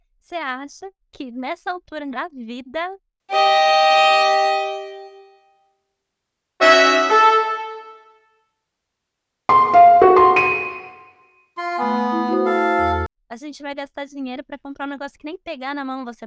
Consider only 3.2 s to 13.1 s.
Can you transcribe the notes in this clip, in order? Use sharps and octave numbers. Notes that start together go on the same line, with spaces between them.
G4 D#5
C#4 D#4 E4 F#4 E5
A4
C6
F5
F#4
C6
D#7
F4 C6
A3 B3 G#5
E4
E4 F#4 C5
A4 F5
E2